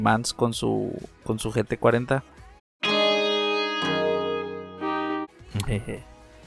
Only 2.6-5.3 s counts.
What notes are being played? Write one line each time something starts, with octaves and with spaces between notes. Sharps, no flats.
G#3 D4 D#4 G#4
F#2 D#3
D#4 G4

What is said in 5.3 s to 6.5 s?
Eh,